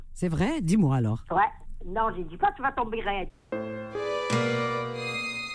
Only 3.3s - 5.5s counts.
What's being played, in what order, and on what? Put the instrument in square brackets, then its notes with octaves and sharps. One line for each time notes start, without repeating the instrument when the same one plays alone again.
[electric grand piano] A2 C5
[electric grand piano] G#4 [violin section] B4 D5
[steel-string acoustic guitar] B2 A#3
[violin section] D#6 C7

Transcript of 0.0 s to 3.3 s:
C'est vrai? Dis-moi alors. Ouais. Non, je dis pas, tu vas tomber raide.